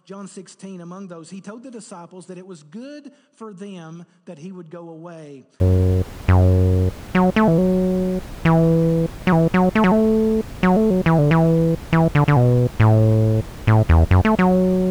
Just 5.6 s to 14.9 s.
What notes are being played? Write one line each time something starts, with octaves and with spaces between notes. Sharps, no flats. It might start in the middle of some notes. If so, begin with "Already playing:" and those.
Already playing: F#2
F#2
F#3
A3
E3
F#3
E3
F#3
E3
F#3
A3
F#3
A3
F#3
A3
F#3
E3
D3
E3
E3
D3
D3
B2
A2
A2
E2
F#2
A3
F#3